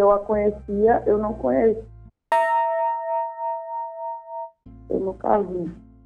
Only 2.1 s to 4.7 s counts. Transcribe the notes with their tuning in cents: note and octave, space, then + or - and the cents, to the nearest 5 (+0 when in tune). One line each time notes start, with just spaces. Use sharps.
E5 +0 A#5 -10